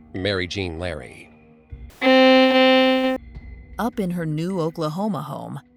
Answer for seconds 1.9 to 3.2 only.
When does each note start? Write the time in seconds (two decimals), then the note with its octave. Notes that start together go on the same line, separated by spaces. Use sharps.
2.02 C4
2.52 C4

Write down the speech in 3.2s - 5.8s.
Up in her new Oklahoma home,